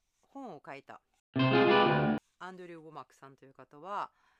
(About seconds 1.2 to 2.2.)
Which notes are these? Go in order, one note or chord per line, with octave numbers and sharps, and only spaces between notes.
C3 C5
G#3 F4 G#4
G#3 F4 G4 B4
D2